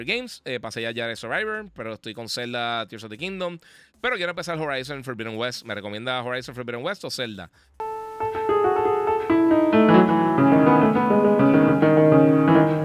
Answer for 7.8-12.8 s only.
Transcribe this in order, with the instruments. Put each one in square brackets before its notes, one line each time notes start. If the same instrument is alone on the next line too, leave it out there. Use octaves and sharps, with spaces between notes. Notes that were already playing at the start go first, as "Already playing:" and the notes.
Already playing: [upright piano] A4
A4
A4
G#4
F#4
A4
G#4
A4
E4
D#4
A3
E3
F#3
E3
C#3
D#3
B3
A3
B3
G#3
G#3
C#3
D#3
C#3
D#3
D#3
C#3
E3
D#3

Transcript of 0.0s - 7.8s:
games. Eh, pasé ya de Survivor, pero estoy con Zelda Tears of the Kingdom. Pero quiero empezar Horizon Forbidden West. ¿Me recomienda Horizon Forbidden West o Zelda?